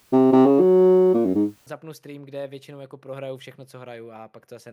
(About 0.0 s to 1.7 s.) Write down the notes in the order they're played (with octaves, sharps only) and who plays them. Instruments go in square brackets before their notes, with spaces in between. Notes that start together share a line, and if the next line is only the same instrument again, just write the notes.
[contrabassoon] C3
C3
C#3
F#3
A#2
F#2
G#2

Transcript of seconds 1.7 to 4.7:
zapnu stream, kde většinou jako prohraju všechno, co hraju a pak to zase